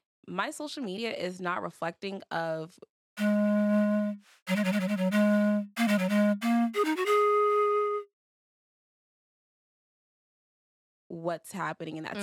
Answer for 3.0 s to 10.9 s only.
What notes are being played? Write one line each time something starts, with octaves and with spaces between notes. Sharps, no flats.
G#3
F#3
G#3
F#3
G#3
F#3
G#3
F#3
G#3
A#3
G#3
F#3
G#3
A#3
G#4
D#4
F#4
G#4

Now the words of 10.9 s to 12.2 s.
what's happening in that Mhm.